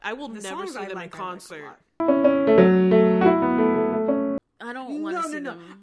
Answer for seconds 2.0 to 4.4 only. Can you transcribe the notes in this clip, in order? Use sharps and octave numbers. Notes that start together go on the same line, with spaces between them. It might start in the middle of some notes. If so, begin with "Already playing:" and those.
Already playing: E4
C#4
C#4
A3
F#3
A3
F#4
E4
B3
A3
A3
A3
C#4